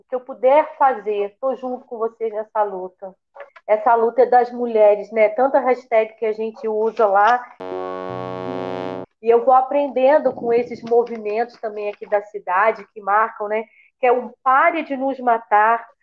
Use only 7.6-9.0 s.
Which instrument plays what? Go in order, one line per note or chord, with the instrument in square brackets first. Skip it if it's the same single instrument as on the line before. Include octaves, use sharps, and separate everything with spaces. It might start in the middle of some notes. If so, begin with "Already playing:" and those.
Already playing: [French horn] F#2 [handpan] F#3
[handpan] F#4
B2
C4
D4